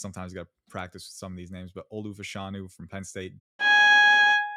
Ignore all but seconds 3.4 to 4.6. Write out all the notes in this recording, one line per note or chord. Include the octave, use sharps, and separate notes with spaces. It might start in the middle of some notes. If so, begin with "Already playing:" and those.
G#5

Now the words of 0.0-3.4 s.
Sometimes you got to practice with some of these names, but Olufashanu from Penn State,